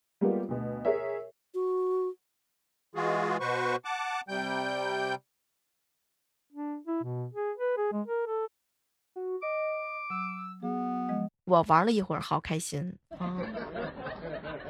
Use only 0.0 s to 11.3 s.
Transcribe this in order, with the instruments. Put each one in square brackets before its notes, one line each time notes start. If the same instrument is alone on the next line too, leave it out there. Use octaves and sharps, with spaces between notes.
[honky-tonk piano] G3 G#3 A#3 B3 F4 G4
D2 B2
G#4 A#4 C#5 E5
[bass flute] F#4
[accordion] E3 G#3 F4 F#4 G#4
B2 F#4 B4 C5 C#6
F#5 A5 D6
C3 G3 G5 G6
[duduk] D4
E4
B2
G#4
B4
G#4
G#3
A#4
A4
[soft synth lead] F#4
[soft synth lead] D#5 [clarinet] D6
[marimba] F#3 [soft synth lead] E6
[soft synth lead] F#3 [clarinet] B3 [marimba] G#4
[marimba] F3 G#3 D#5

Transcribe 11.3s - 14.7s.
我玩了一会儿，好开心啊！